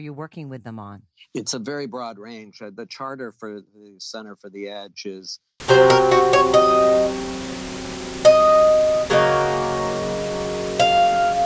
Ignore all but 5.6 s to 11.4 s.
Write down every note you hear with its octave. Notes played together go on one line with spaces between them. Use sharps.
C3 F#3 C4 C5
A#4
F#4
C#5
D#5
D#5
C#3 F#3 A#3 D#4
F5